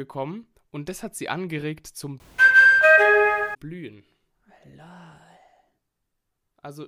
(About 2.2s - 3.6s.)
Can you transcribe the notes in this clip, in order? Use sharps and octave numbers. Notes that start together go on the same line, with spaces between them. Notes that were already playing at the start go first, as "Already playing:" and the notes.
G6
G6
D#5
G#4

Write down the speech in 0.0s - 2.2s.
gekommen und das hat sie angeregt zum